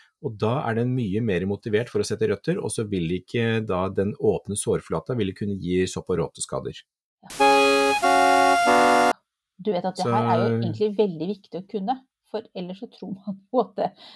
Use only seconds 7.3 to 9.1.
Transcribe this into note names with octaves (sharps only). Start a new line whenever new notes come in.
C#4 G#4 G#5
C#4 F#4 F5
B3 D4 F#4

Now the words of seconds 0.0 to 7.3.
Og da er den mye mer motivert for å sette røtter, og så vil ikke da den åpne sårflata ville kunne gi sopp- og råteskader.